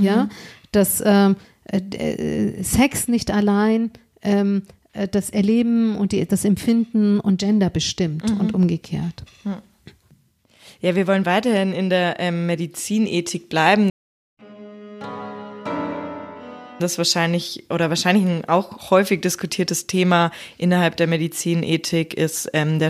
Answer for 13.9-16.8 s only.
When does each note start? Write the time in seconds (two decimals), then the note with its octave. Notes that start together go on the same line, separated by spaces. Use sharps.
14.39 G#3
15.01 B3 C#4
15.65 F2 C#4 D4 E4 A#4
16.36 B3